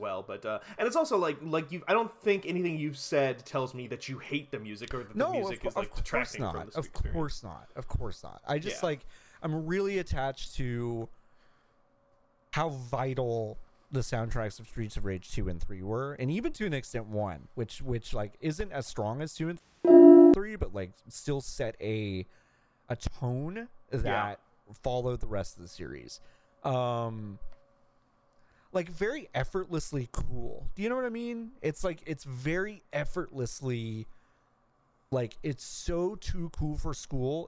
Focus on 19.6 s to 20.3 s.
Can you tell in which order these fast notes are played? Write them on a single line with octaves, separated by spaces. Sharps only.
F4 E5 D4